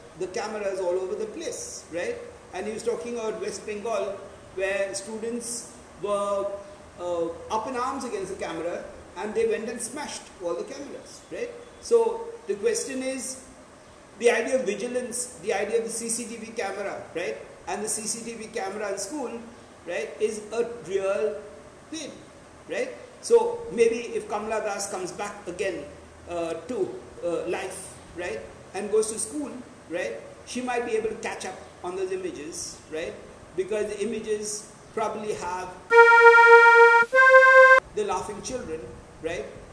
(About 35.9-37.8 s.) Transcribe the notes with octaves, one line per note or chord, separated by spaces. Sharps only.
A#4
C5